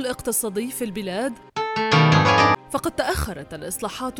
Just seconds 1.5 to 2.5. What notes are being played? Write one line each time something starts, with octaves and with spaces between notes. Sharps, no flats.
A4
A3
B2 D#3 G3 F#4 F5
F2 G#2 G#4
B4 C#5 D5 F5 G#5
D4 D5 D#5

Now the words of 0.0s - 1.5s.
الاقتصادي في البلاد